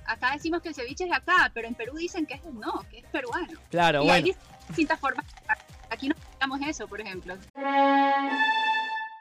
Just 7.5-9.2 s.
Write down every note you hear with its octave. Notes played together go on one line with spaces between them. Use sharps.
C#4
A5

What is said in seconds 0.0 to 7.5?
Acá decimos que el ceviche es de acá, pero en Perú dicen que es no, que es peruano. claro, y bueno. hay distintas formas. Aquí no explicamos eso, por ejemplo.